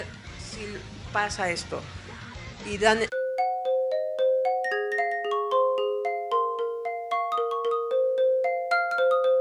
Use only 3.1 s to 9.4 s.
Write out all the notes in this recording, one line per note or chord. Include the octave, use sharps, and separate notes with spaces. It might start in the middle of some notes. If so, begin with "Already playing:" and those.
C5 F#6
F#5
C5
D#5
C5
F#5
A#6
G#4 G#6
A#6
F5
A#6
G#4
C#6
C5 C6
G#4
F5
A#4 C6
A#4
F5
F5 C#6
D#6
A#4
C#6
A#4
D#6
C5
C5
F5
F5 F6
F6
C5
D#6
C5